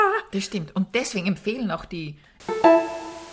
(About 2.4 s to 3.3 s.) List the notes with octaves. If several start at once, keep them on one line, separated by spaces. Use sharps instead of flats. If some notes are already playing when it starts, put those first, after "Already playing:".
A4
E4 A5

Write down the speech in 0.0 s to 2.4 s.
Das stimmt. Und deswegen empfehlen auch die